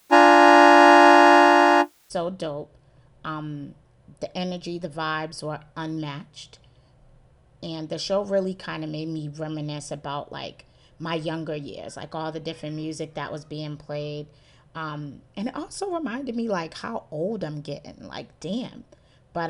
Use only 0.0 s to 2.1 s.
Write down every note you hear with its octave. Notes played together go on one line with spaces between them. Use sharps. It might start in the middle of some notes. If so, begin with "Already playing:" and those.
D4 F4 G#5 A#5